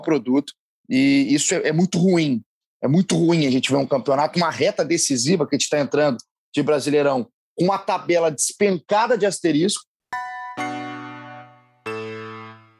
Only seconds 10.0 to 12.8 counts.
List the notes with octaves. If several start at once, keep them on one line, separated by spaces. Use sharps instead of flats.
F#5 B5 A6
B2 D4 F#5 C#6 C7
A2 A4 E7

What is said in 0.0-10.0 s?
produto, e isso é, é muito ruim. É muito ruim a gente ver um campeonato, uma reta decisiva que a gente está entrando de Brasileirão, com uma tabela despencada de asterisco,